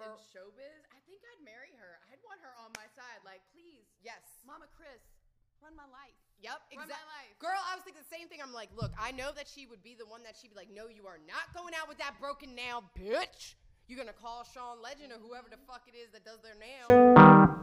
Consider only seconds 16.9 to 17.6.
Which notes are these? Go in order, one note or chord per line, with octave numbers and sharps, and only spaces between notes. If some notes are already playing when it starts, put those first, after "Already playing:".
Already playing: B3
D#3 G3